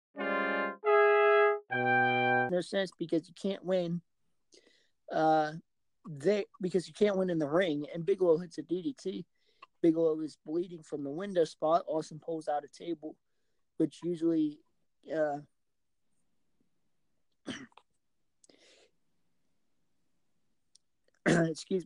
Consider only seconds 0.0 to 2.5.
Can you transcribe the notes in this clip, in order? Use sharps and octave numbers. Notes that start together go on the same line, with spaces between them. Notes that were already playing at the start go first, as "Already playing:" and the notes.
G3 G#3 C#4 F4 C5 D5
G#4 E5
B2 G5